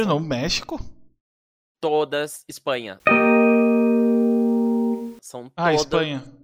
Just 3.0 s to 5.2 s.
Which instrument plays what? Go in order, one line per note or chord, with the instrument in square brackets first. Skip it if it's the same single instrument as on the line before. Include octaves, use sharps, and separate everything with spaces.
[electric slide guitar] A#3 G4 D#5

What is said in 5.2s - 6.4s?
São ah, todas Espanha.